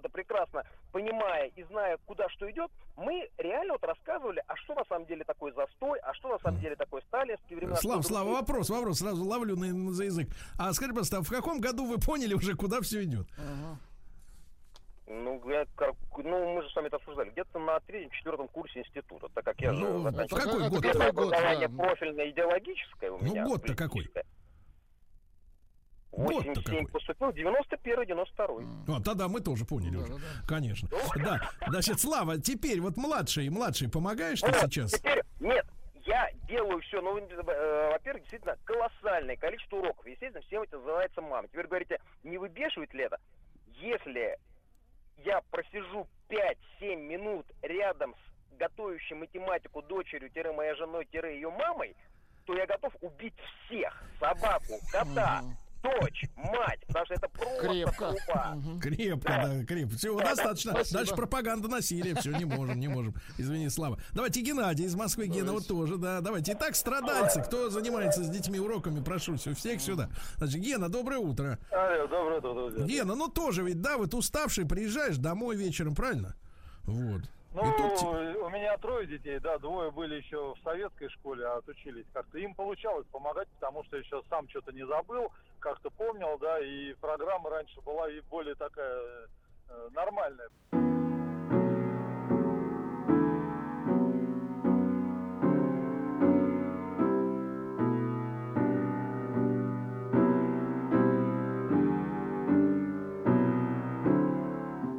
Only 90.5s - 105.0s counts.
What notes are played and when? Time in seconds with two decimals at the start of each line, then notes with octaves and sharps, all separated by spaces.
90.72 F#2 E3 B3
91.50 C2 B2 F#3 A3
92.30 E2 C3 F#3 A3
93.08 E2 D3 A3 E4
93.86 C3 F#3 B3
94.64 F#2 F#3 B3
95.42 D2 C3 F#3 C4
96.20 F#2 D3 F#3 B3
96.99 C3 G3 C4 E4
97.77 B2 A3 E4
98.56 C2 B2 G3 D4
99.34 B2 G3 D4
100.13 C2 C3 F#3 B3 E4
100.91 B2 G3 C4 E4
101.69 E2 D3 G3
102.47 F#2 D3 G3 D4
103.25 C2 B2 F#3 B3 E4
104.04 D2 D3 F#3 C4 E4
104.83 C3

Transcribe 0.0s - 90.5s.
это прекрасно понимая и зная, куда что идет, мы реально вот рассказывали, а что на самом деле такое застой, а что на самом деле такое сталинские времена. Слава, Слава, вопрос, вопрос, сразу ловлю на, за язык. А скажи, просто, а в каком году вы поняли уже, куда все идет? Ну, как- ну, мы же с вами это обсуждали. Где-то на третьем-четвертом курсе института, так как я Ну, же в заканчивал какой год? какой Первое год, образование да. профильное идеологическое у Ну, меня. год-то какой? политическое. Год-то 87 какой. поступил, 91 92 А, тогда мы тоже поняли уже. Да-да-да. Конечно. Да. Значит, Слава, теперь вот младший, младший, помогаешь ты сейчас? Теперь, нет, я делаю все, ну, э, во-первых, действительно, колоссальное количество уроков. Естественно, всем это называется мама. Теперь говорите, не выбешивает ли это? Если я просижу 5-7 минут рядом с готовящей математику дочерью, тире моей женой, тире ее мамой, то я готов убить всех. Собаку, кота, дочь, мать. Потому что это просто Крепко. труба. Крепко, да, крепко. Всего достаточно. Спасибо. Дальше пропаганда насилия. Все, не можем, не можем. Извини, Слава. Давайте Геннадий из Москвы. Гена вот тоже, да. Давайте. Итак, страдальцы. Кто занимается с детьми уроками, прошу всё, всех сюда. Значит, Гена, доброе утро. Алло, доброе утро, друзья. Гена, ну тоже ведь, да, вот уставший, приезжаешь домой вечером, правильно? Вот. Ну, И тут у меня трое детей, да, двое были еще в советской школе, а отучились как-то. Им получалось помогать, потому что еще сам что-то не забыл, как-то помнил, да, и программа раньше была и более такая э, нормальная,